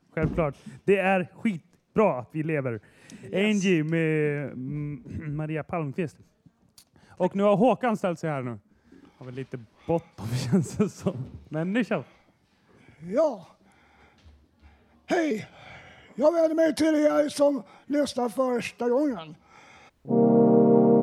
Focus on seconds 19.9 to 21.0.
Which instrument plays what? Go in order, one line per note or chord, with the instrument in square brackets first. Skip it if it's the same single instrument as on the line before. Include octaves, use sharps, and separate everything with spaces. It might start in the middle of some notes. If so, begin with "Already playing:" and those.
[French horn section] C3 D#3 G3 A#3